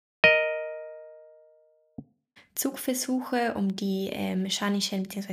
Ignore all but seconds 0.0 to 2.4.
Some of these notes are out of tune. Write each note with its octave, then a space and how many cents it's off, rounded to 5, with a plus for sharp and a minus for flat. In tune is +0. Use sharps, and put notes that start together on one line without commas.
A#4 +0 D#5 +0